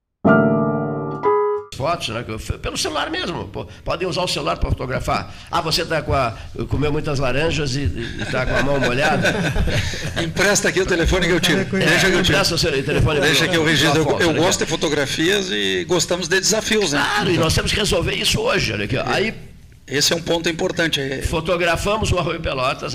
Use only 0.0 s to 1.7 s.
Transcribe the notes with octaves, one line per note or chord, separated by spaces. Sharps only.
A1 D3 A#3 E5 D6 F6
G#4 B5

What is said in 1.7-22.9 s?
fotos, né? Pelo celular mesmo. pô. Podem usar o celular para fotografar. Ah, você está com a. comeu muitas laranjas e está com a mão molhada? Empresta aqui o telefone que eu tiro. Deixa que eu tiro. Empresta o seu telefone Deixa pro- que eu registro. Eu, Afonso, eu né, gosto que- de fotografias e gostamos de desafios, né? Claro, e nós temos que resolver isso hoje. Olha aqui. Aí Esse é um ponto importante. É- Fotografamos o Arroio Pelotas,